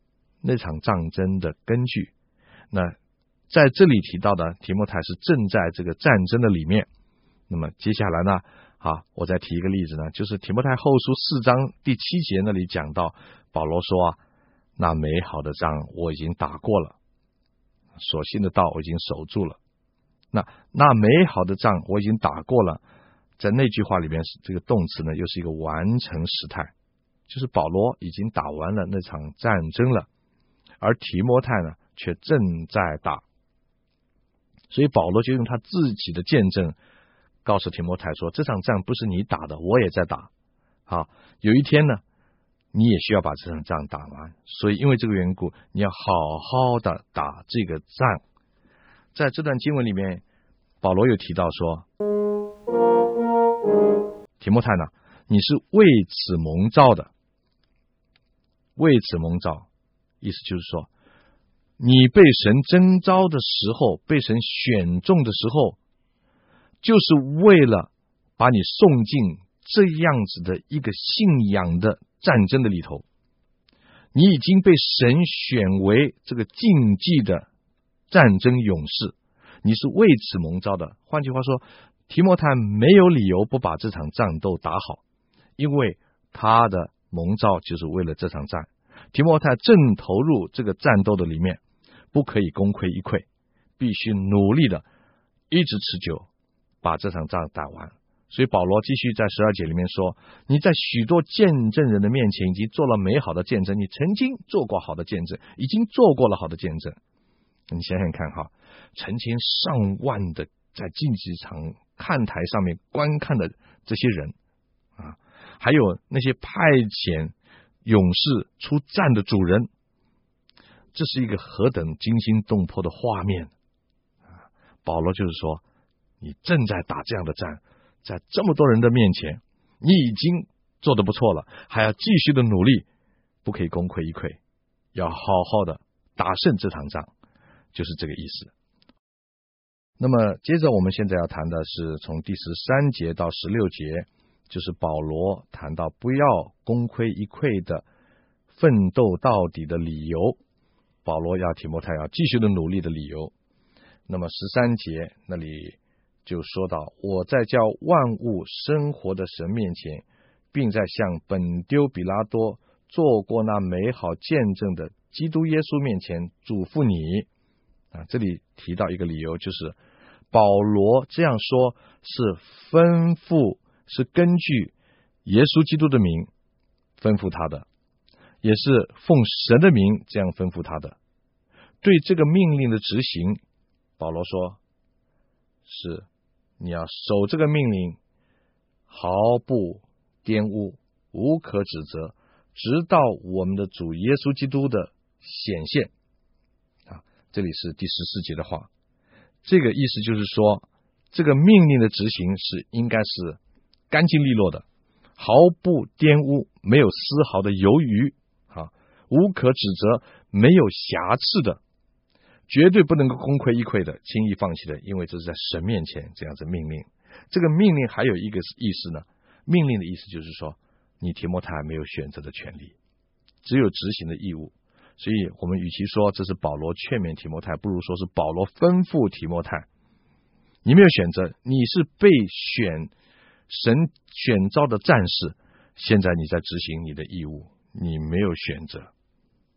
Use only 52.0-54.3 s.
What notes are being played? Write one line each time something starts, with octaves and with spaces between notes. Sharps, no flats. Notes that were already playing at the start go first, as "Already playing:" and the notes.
Already playing: G#3 G#4
G2 F3 A#3 A#4
A#3 A#4
G2 D#3 G3 G#3 G#4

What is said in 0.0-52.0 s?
那场战争的根据，那在这里提到的提摩太是正在这个战争的里面。那么接下来呢，好，我再提一个例子呢，就是提摩太后书四章第七节那里讲到保罗说啊，那美好的仗我已经打过了。所信的道我已经守住了，那那美好的仗我已经打过了，在那句话里面这个动词呢，又是一个完成时态，就是保罗已经打完了那场战争了，而提摩太呢却正在打，所以保罗就用他自己的见证告诉提摩太说，这场仗不是你打的，我也在打，好，有一天呢。你也需要把这场仗打完，所以因为这个缘故，你要好好的打这个仗。在这段经文里面，保罗又提到说